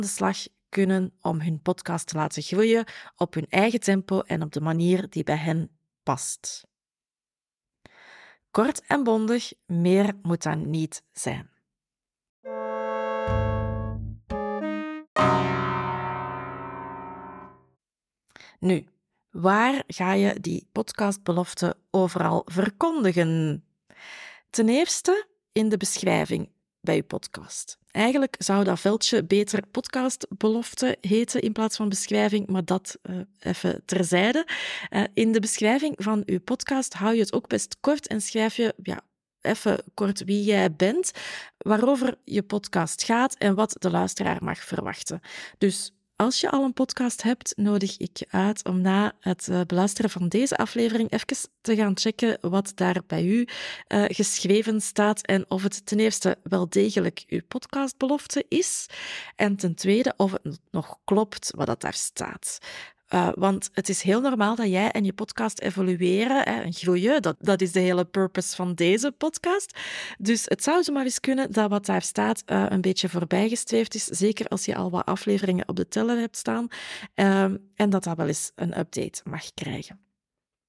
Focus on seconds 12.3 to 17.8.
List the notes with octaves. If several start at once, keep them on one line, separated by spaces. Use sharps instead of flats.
A3 C5 C#5
G#1 D2
G#3 G#4 C#5 D5
D#4
C2 F#2 D#5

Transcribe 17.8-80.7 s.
Nu, waar ga je die podcastbelofte overal verkondigen? Ten eerste in de beschrijving bij je podcast. Eigenlijk zou dat veldje beter podcastbelofte heten in plaats van beschrijving, maar dat uh, even terzijde. Uh, in de beschrijving van uw podcast hou je het ook best kort en schrijf je ja, even kort wie jij bent, waarover je podcast gaat en wat de luisteraar mag verwachten. Dus als je al een podcast hebt, nodig ik je uit om na het uh, beluisteren van deze aflevering even te gaan checken wat daar bij u uh, geschreven staat en of het ten eerste wel degelijk uw podcastbelofte is en ten tweede of het nog klopt wat dat daar staat. Uh, want het is heel normaal dat jij en je podcast evolueren hè, en groeien. Dat, dat is de hele purpose van deze podcast. Dus het zou zomaar eens kunnen dat wat daar staat uh, een beetje voorbijgestreefd is. Zeker als je al wat afleveringen op de teller hebt staan. Uh, en dat dat wel eens een update mag krijgen.